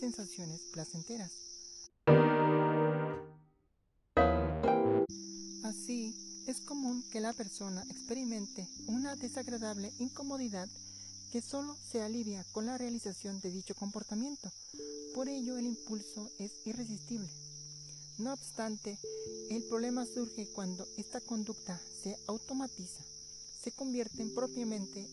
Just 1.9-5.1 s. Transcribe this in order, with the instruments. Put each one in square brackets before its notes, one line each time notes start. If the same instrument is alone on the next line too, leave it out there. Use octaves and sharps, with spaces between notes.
[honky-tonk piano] D#3 A#3 B3 D4 D#4 G4
[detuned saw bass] D#2 [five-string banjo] F3 B3 E4 [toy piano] A#4 C#5 F5
[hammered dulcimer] C3 E3 [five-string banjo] A#3 G5
[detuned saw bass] A2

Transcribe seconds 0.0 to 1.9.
sensaciones placenteras.